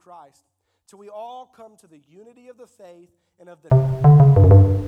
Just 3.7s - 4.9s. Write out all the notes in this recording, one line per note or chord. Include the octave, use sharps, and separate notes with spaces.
C3
D3
C#3
G2
F#2
G2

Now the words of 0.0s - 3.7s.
Christ, till we all come to the unity of the faith and of the